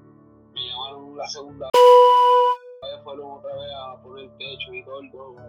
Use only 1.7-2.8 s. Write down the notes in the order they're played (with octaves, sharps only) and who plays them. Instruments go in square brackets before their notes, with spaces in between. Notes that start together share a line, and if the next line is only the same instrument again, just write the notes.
[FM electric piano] B4 [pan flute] B5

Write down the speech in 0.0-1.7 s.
Me llamaron la segunda